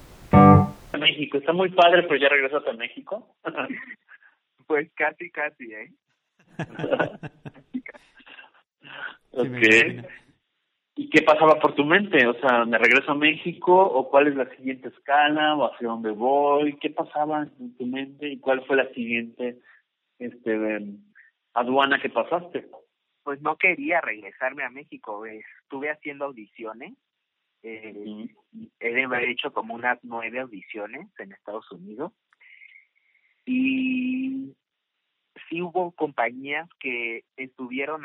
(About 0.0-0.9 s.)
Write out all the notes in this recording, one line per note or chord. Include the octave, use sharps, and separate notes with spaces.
G2 D3